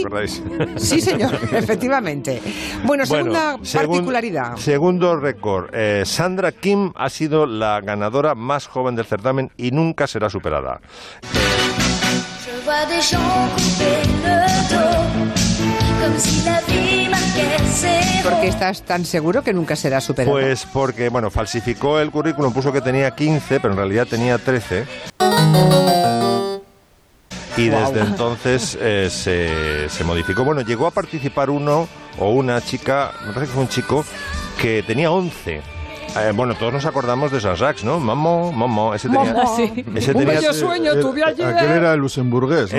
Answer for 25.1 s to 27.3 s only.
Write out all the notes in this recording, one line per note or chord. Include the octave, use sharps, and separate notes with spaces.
G#3 F#4
A#4
D#3 B4
F#3 C5
C#4 C#5
F3 G5
A#2
G3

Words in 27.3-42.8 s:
Y desde entonces eh, se, se modificó. Bueno, llegó a participar uno o una chica, me parece que fue un chico, que tenía 11. Eh, bueno, todos nos acordamos de Jean-Jacques, ¿no? Mamo, Mamo, ese tenía... Ah, sí. Ese Un tenía- bello sueño Eh, tuve ayer. Aquel era el luxemburgués, ¿no?